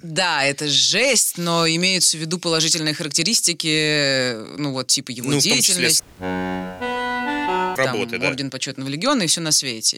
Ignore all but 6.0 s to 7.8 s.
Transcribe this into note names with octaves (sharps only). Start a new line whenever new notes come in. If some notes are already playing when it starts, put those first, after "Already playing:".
F#2
B3
D4
F#3